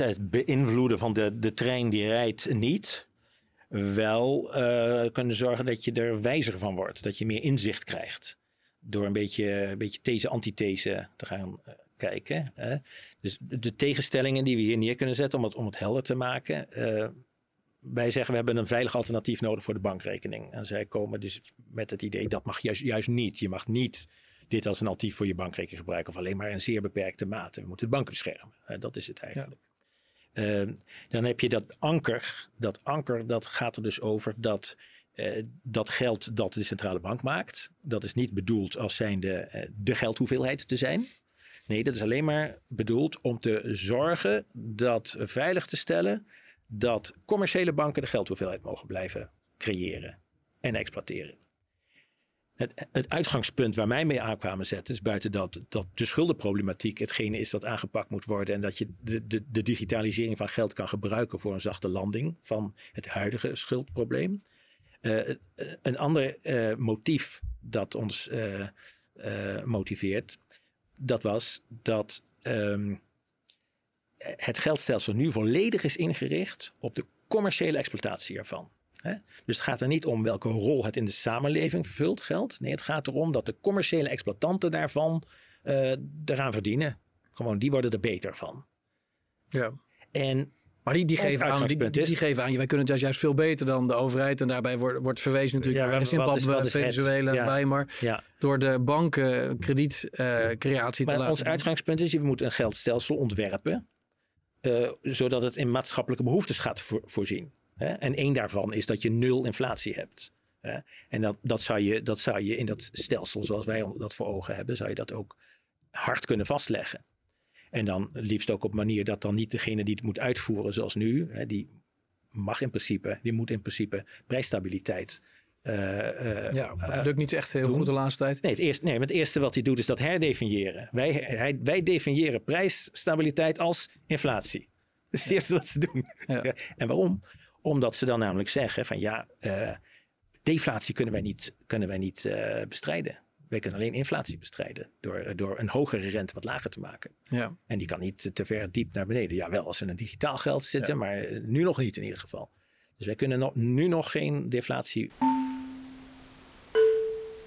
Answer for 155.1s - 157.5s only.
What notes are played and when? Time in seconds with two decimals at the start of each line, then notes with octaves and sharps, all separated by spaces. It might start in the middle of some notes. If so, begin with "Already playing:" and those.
155.22 C4
156.75 A4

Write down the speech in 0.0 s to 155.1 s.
het beïnvloeden van de, de trein die rijdt niet wel uh, kunnen zorgen dat je er wijzer van wordt. Dat je meer inzicht krijgt. Door een beetje, beetje these, antithese te gaan uh, kijken. Hè. Dus de, tegenstellingen die we hier neer kunnen zetten om het, om het helder te maken. Uh, wij zeggen we hebben een veilig alternatief nodig voor de bankrekening. En zij komen dus met het idee dat mag juist, juist niet. Je mag niet dit als een alternatief voor je bankrekening gebruiken. Of alleen maar in zeer beperkte mate. We moeten de bank beschermen. dat is het eigenlijk. Uh, dan heb je dat anker. Dat anker dat gaat er dus over dat uh, dat geld dat de centrale bank maakt. Dat is niet bedoeld als zijnde uh, de geldhoeveelheid te zijn. Nee, dat is alleen maar bedoeld om te zorgen dat veilig te stellen dat commerciële banken de geldhoeveelheid mogen blijven creëren en exploiteren. Het, het, uitgangspunt waar mij mee aankwamen zetten is buiten dat, dat de schuldenproblematiek hetgene is dat aangepakt moet worden en dat je de, de, de digitalisering van geld kan gebruiken voor een zachte landing van het huidige schuldprobleem. Uh, een ander uh, motief dat ons motiveert, dat was dat um, het geldstelsel nu volledig is ingericht op de commerciële exploitatie ervan. Dus het gaat er niet om welke rol het in de samenleving vervult, geld. Nee, het gaat erom dat de commerciële exploitanten daarvan uh, eraan verdienen. Gewoon, die worden er beter van. Ja. En Maar die, die, geven aan, die, die, geven aan, wij kunnen het juist veel beter dan de overheid. En daarbij wordt, wordt verwezen natuurlijk Ja, naar Zimbabwe? Venezuela, Ja. Weimar. ja, Door de banken kredietcreatie te maar laten ons uitgangspunt is, je moet een geldstelsel ontwerpen. eh, zodat het in maatschappelijke behoeftes gaat voor- voorzien. Hè? En één daarvan is dat je nul inflatie hebt. Hè? En dat, dat, zou je, dat zou je in dat stelsel zoals wij dat voor ogen hebben, zou je dat ook hard kunnen vastleggen. En dan liefst ook op manier dat dan niet degene die het moet uitvoeren zoals nu, hè, die mag in principe, die moet in principe prijsstabiliteit. eh, eh, Ja, eh, dat lukt niet echt heel doen. goed de laatste tijd. Nee, het eerste, nee, het eerste wat hij doet is dat herdefiniëren. Wij, hij, wij definiëren prijsstabiliteit als inflatie. Dat is het eerste wat ze doen. Ja, En waarom? Omdat ze dan namelijk zeggen van ja, eh, deflatie kunnen wij niet, kunnen wij niet eh, bestrijden. Wij kunnen alleen inflatie bestrijden door, door een hogere rente wat lager te maken. Ja. En die kan niet te ver diep naar beneden. Ja, wel als we in een digitaal geld zitten, maar nu nog niet in ieder geval. Dus wij kunnen nog, nu nog geen deflatie